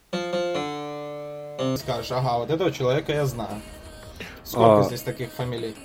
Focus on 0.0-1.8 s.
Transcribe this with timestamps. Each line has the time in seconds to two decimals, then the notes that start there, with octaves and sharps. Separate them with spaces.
0.13 F3
0.33 F3
0.55 D3
1.59 C3